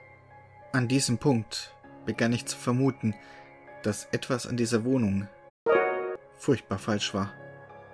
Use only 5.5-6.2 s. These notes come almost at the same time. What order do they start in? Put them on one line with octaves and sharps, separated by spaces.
A#4 D#5 C#5 F#4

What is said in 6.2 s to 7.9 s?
furchtbar falsch war.